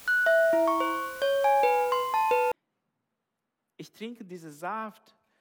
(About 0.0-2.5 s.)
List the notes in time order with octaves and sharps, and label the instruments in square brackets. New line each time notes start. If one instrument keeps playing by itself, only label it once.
[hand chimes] F#6
E5
E4
C#6
C5
C#5
G#5
B4
C6
A5
B4